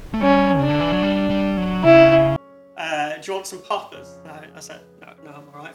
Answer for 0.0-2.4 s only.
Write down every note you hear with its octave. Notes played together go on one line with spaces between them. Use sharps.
A3
G3 C#4
C#3 D4
D3
E3
F#3
G3
G3
F#3
C#3 E4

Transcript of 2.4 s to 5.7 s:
uh, "Do you want some poppers?" And I, I said, "No, no, I'm all right,